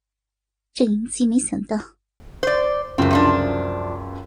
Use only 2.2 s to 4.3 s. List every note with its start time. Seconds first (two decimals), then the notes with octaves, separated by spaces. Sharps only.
2.43 C5 D5
2.98 C#2 F#2 A2 C4
3.11 C3 F3 D4